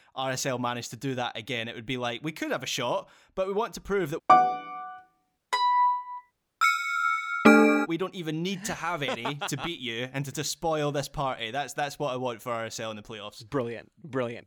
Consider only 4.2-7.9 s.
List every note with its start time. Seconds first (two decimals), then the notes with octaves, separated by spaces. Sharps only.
4.30 F#5 D6
5.53 B5
6.61 E6 F6 C#7
7.45 A3 D4 A4 F6 D7